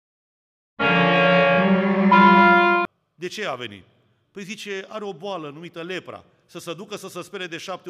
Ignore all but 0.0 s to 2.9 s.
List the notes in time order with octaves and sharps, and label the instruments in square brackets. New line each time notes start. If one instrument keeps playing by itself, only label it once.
[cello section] D3 F3 [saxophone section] A#3 C#4
[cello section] F#3 G3
[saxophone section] F4 [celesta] B5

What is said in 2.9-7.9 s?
De ce a venit? Păi zice, are o boală numită lepra, să se ducă să se spere de șapte